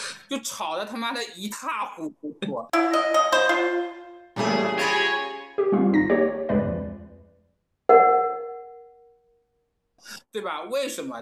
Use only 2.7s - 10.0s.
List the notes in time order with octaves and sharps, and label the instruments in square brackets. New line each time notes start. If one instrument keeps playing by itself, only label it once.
[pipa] E4
D#5
D#5
C5
F4
[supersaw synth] A#2 G3 A3 [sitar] C#3 E3 G#4
[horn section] F4 G4 G#5 [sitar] G#4 [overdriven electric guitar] C#5 [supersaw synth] B5 A#6 D7
[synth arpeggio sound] G4
G3 C4 F4
G#1 D#4 A#6
A#3 G4 C#5
D2 G#3 B4 D5
F2
[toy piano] A#4 F#5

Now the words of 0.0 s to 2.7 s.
就炒的他妈的一塌糊涂，